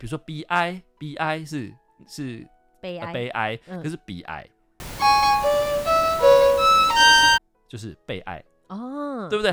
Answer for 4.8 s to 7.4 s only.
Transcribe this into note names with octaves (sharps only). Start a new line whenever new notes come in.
G#5 C#6
D5
E5
B4 C#5
E6
A#5 G6